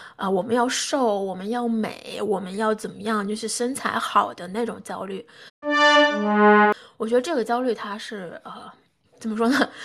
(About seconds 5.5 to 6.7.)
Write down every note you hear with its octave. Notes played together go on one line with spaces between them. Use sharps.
D4 D5
G#3